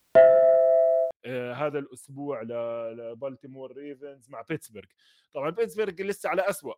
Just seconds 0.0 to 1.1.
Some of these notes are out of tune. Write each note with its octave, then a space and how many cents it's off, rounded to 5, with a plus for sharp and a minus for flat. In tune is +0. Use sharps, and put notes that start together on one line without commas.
C5 -20 E5 +0